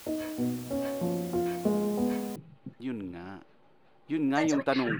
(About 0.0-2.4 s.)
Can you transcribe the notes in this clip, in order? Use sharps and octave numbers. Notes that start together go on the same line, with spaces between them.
D#4
B2
C#4
F3
F4
G#3
B3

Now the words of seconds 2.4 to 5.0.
Yun nga. Yun nga Ay, yung sabi- tanong